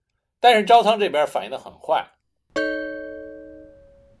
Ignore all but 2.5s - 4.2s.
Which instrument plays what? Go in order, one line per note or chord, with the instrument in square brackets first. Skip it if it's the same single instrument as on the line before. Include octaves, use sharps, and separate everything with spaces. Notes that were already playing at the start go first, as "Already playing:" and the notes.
[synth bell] D#4 A4 D#5 [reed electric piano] C#5 G6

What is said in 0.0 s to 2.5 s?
但是朝仓这边反应的很快，